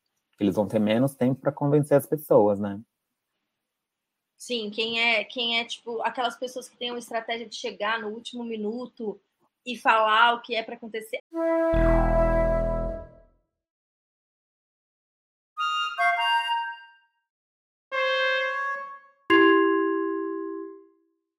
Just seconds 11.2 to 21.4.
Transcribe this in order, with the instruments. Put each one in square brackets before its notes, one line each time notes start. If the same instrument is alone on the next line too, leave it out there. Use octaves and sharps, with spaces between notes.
[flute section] E4
[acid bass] E1
[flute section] D#6 F6
F5 C#6 G6
A#5 G6
[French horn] C5 [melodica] C#5
[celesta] E4 G4 C6 G#6 C7 F7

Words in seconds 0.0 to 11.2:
Eles vão ter menos tempo para convencer as pessoas, né? Sim, quem é, quem é tipo aquelas pessoas que têm uma estratégia de chegar no último minuto e falar o que é para acontecer.